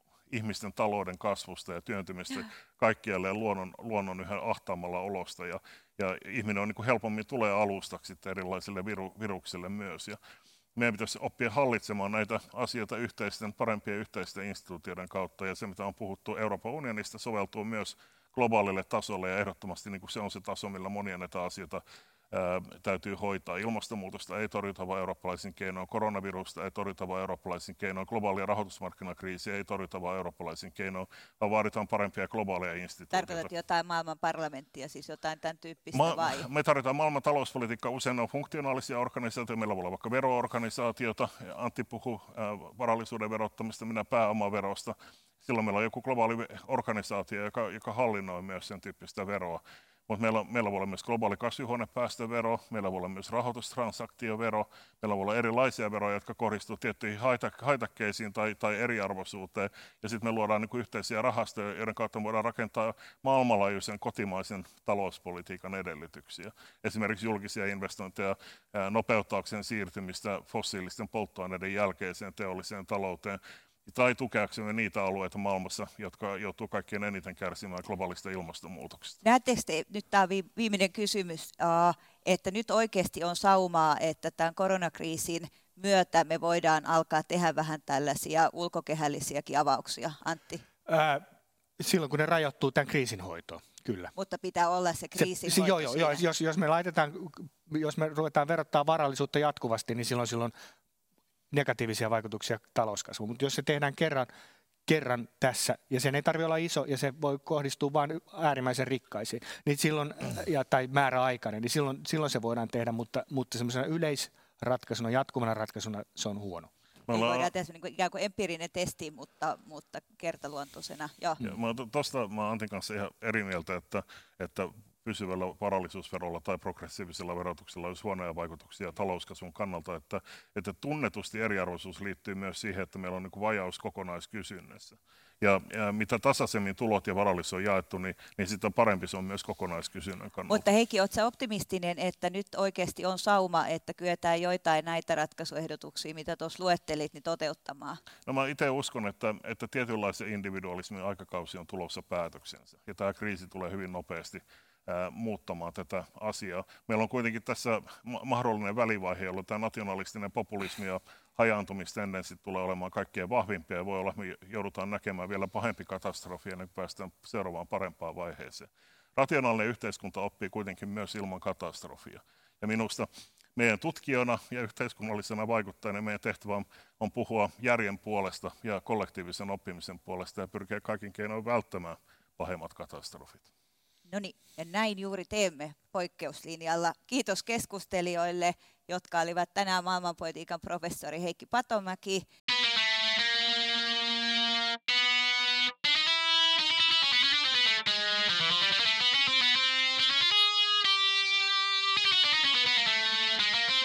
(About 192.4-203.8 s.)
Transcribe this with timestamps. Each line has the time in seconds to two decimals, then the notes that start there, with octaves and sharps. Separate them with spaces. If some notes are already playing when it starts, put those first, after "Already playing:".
192.50 B3
192.63 A#3
192.77 A3
193.19 A#3
194.89 B3
195.85 D4
195.96 D#4
196.06 E4
196.59 D#4
196.70 E4
196.80 E4
196.91 E4
197.02 C#4
197.13 B3
197.23 C#4
197.33 D4
197.45 C4
197.55 B3
197.66 A3
197.87 G#3
198.29 F3
198.40 E3
198.51 F3
198.61 G3
198.72 G3
198.80 A#3
198.86 A3
199.00 B3
199.14 C#4
199.28 C4
199.42 B3
199.56 C4
199.99 C4
200.10 C#4
200.21 F4
200.31 G#4
200.85 G4
201.97 G#4
202.05 G4
202.12 F#4
202.23 D4
202.33 D#4
202.44 C#4
202.55 B3
202.66 B3
202.76 A#3
202.87 A3
203.40 G#3
203.54 A#3
203.68 C4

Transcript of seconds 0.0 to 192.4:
ihmisten talouden kasvusta ja työntymistä kaikkialle ja luonnon, luonnon yhä ahtaamalla olosta. Ja, ja ihminen on niin kuin helpommin tulee alustaksi erilaisille viru, viruksille myös. Ja meidän pitäisi oppia hallitsemaan näitä asioita yhteisten, parempien yhteisten instituutioiden kautta. Ja se, mitä on puhuttu Euroopan unionista, soveltuu myös globaalille tasolle ja ehdottomasti niin kuin se on se taso, millä monia näitä asioita täytyy hoitaa. Ilmastonmuutosta ei torjuta vain eurooppalaisin keinoin, koronavirusta ei torjuta vain eurooppalaisin keinoin, globaalia rahoitusmarkkinakriisiä ei torjuta vain eurooppalaisin keinoin, vaan vaaditaan parempia globaaleja instituutioita. Tarkoitat jotain maailman parlamenttia, siis jotain tämän tyyppistä Ma- vai? Me tarvitaan maailman talouspolitiikka, usein on funktionaalisia organisaatioita, meillä voi olla vaikka veroorganisaatiota, Antti puhuu äh, varallisuuden verottamista, minä pääomaverosta, silloin meillä on joku globaali organisaatio, joka, joka hallinnoi myös sen tyyppistä veroa. Mutta meillä, meillä voi olla myös globaali kasvihuonepäästövero, meillä voi olla myös rahoitustransaktiovero, meillä voi olla erilaisia veroja, jotka kohdistuvat tiettyihin haitakkeisiin tai, tai eriarvoisuuteen. Ja sitten me luodaan niin yhteisiä rahastoja, joiden kautta voidaan rakentaa maailmanlaajuisen kotimaisen talouspolitiikan edellytyksiä. Esimerkiksi julkisia investointeja nopeuttaakseen siirtymistä fossiilisten polttoaineiden jälkeiseen teolliseen talouteen tai tukeaksemme niitä alueita maailmassa, jotka joutuu kaikkein eniten kärsimään globaalista ilmastonmuutoksesta. Näettekö te, nyt tämä on viimeinen kysymys, että nyt oikeasti on saumaa, että tämän koronakriisin myötä me voidaan alkaa tehdä vähän tällaisia ulkokehällisiäkin avauksia, Antti? Ää, silloin kun ne rajoittuu tämän kriisin hoitoon, kyllä. Mutta pitää olla se kriisin se, Joo, joo, joo jos, jos me laitetaan, jos me ruvetaan verottaa varallisuutta jatkuvasti, niin silloin, silloin negatiivisia vaikutuksia talouskasvuun. Mutta jos se tehdään kerran, kerran tässä, ja sen ei tarvitse olla iso, ja se voi kohdistua vain äärimmäisen rikkaisiin, niin silloin, ja, tai määräaikainen, niin silloin, silloin se voidaan tehdä, mutta, mutta semmoisena yleisratkaisuna, jatkuvana ratkaisuna se on huono. Me ollaan... voidaan tehdä niin ikään kuin empiirinen testi, mutta, mutta kertaluontoisena. Ja, mä, tosta mä Antin kanssa ihan eri mieltä, että, että pysyvällä varallisuusverolla tai progressiivisella verotuksella olisi huonoja vaikutuksia talouskasvun kannalta, että, että tunnetusti eriarvoisuus liittyy myös siihen, että meillä on niin vajaus kokonaiskysynnässä. Ja, ja mitä tasaisemmin tulot ja varallisuus on jaettu, niin, niin sitä parempi se on myös kokonaiskysynnän kannalta. Mutta Heikki, oletko optimistinen, että nyt oikeasti on sauma, että kyetään joitain näitä ratkaisuehdotuksia, mitä tuossa luettelit, niin toteuttamaan? No mä itse uskon, että, että tietynlaisen individualismin aikakausi on tulossa päätöksensä. Ja tämä kriisi tulee hyvin nopeasti muuttamaan tätä asiaa. Meillä on kuitenkin tässä mahdollinen välivaihe, jolloin tämä nationalistinen populismi ja hajaantumistendenssi tulee olemaan kaikkein vahvimpia ja voi olla, me joudutaan näkemään vielä pahempi katastrofi ennen kuin päästään seuraavaan parempaan vaiheeseen. Rationaalinen yhteiskunta oppii kuitenkin myös ilman katastrofia. Ja minusta meidän tutkijoina ja yhteiskunnallisena vaikuttajana meidän tehtävä on, on puhua järjen puolesta ja kollektiivisen oppimisen puolesta ja pyrkiä kaikin keinoin välttämään pahemmat katastrofit. No niin, ja näin juuri teemme poikkeuslinjalla. Kiitos keskustelijoille, jotka olivat tänään maailmanpolitiikan professori Heikki Patomäki